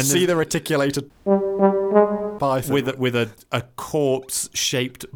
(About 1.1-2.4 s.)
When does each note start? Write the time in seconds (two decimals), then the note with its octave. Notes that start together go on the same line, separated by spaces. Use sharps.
1.27 G3
1.59 G3
1.92 G#3